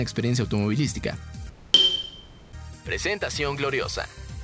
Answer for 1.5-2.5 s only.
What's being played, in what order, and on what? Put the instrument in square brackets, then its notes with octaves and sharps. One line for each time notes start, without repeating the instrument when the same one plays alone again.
[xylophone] G7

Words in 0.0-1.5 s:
experiencia automovilística.